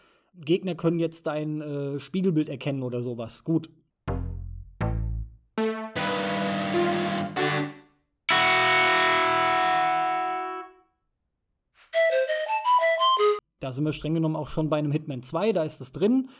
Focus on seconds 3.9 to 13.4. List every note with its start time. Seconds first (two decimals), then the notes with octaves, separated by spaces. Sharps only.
4.08 F1
4.81 A1
5.58 A3
5.96 G2 D#3 B4
6.74 F4
7.37 D3 D4 F#4 G4
8.30 E4 F#4
11.94 E5
12.11 C5
12.28 D#5
12.48 A5
12.64 B5
12.80 E5
12.99 C6
13.18 G#4